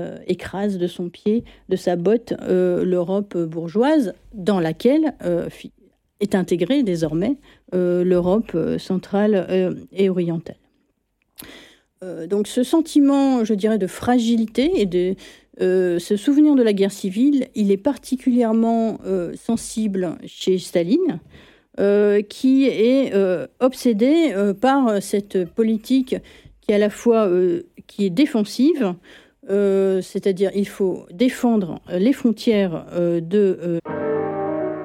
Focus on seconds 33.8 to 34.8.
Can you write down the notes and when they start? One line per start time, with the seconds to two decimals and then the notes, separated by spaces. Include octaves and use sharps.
33.85 G2 D#3 A3 C4 D#4 A#4
34.01 A4
34.16 G4
34.31 G4
34.47 D#4
34.61 F#4